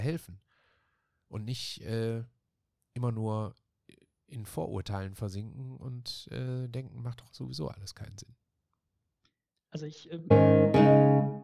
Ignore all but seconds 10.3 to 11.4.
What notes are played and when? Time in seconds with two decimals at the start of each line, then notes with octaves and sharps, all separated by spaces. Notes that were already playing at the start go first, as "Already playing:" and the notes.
Already playing: G#2 D#3 A#3 C#4
10.74 C#3 G#3 D#4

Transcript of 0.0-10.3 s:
helfen. Und nicht äh, immer nur in Vorurteilen versinken und äh, denken, macht doch sowieso alles keinen Sinn. Also ich äh,